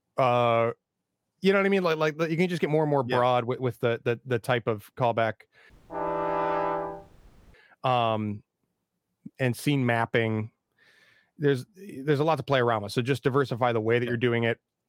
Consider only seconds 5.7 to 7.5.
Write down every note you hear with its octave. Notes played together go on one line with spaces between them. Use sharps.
E3 D4 D#4 G4